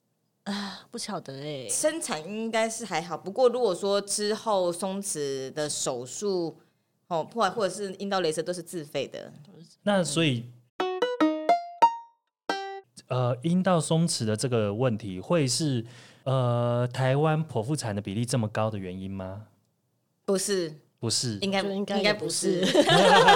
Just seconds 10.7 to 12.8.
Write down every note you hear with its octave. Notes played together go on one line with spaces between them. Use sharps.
F#4
B4
D#4
F5
A#5
G4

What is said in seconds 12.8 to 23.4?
呃，阴道松弛的这个问题会是呃台湾剖腹产的比例这么高的原因吗？不是，不是，应该就应该应该不是。